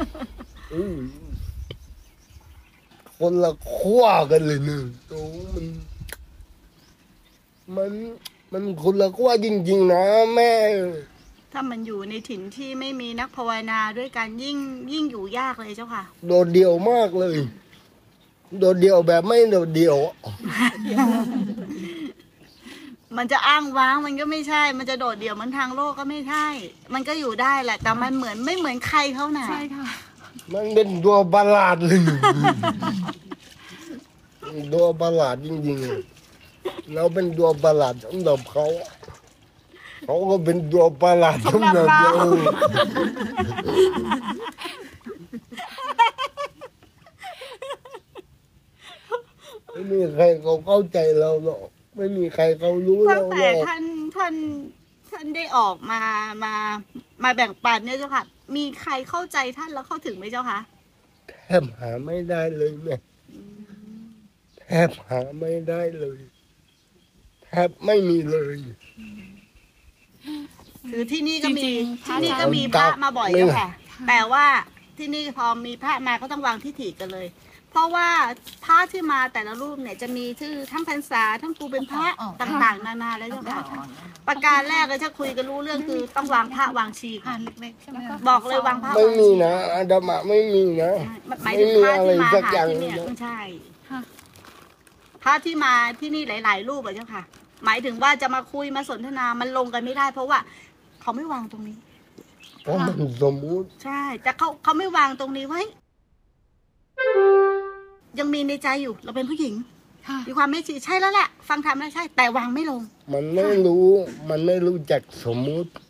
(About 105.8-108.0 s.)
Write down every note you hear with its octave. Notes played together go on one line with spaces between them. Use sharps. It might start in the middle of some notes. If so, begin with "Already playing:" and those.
C5
A4
G4